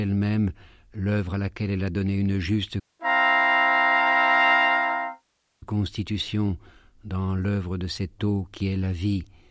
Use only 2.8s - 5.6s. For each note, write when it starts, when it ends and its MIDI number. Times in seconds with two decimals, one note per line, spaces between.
3.03 5.09 60
3.03 5.09 64
3.03 5.09 77
3.03 5.09 82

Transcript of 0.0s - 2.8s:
elle-même, l'œuvre à laquelle elle a donné une juste